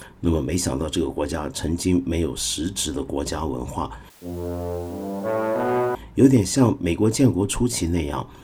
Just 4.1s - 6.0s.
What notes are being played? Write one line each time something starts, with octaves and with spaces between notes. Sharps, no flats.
F2
G2
A2
B2